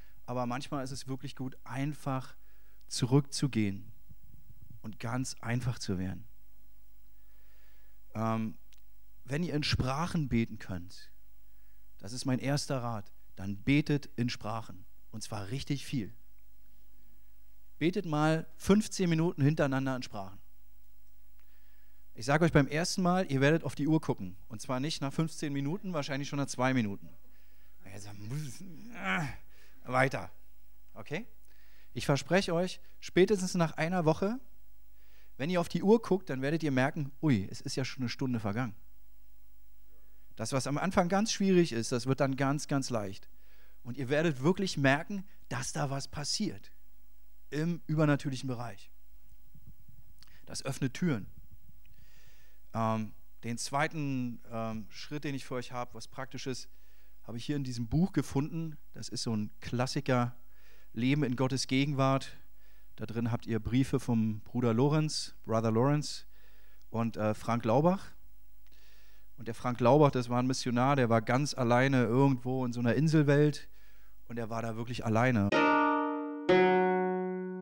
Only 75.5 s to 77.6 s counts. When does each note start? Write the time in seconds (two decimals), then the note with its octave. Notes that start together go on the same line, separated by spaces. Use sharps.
75.52 D4 A#4 D#5
76.49 F#3